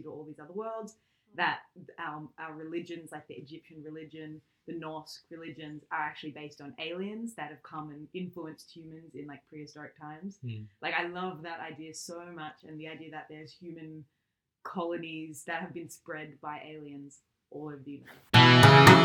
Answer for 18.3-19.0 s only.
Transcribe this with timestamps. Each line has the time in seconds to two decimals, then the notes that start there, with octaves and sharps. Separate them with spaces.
18.34 B2 E3
18.63 C#3
18.87 F#3